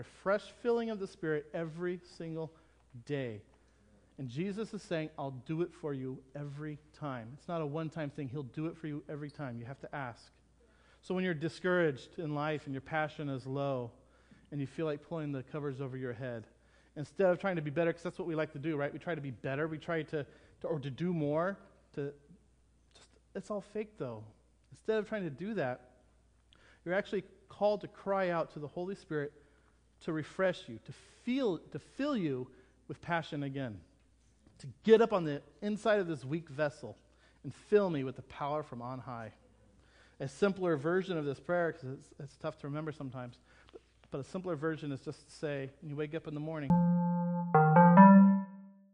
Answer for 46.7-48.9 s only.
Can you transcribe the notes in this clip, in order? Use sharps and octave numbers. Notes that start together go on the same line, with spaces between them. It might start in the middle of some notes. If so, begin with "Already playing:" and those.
Already playing: F3
D#3
F3
G3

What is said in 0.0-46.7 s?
fresh filling of the Spirit every single day. And Jesus is saying, I'll do it for you every time. It's not a one time thing, He'll do it for you every time. You have to ask. So when you're discouraged in life and your passion is low and you feel like pulling the covers over your head, instead of trying to be better, because that's what we like to do, right? We try to be better, we try to, to or to do more, to it's all fake though. Instead of trying to do that, you're actually called to cry out to the Holy Spirit to refresh you, to feel to fill you with passion again. To get up on the inside of this weak vessel and fill me with the power from on high. A simpler version of this prayer, because it's, it's, tough to remember sometimes, but, but a simpler version is just to say, when you wake up in the morning,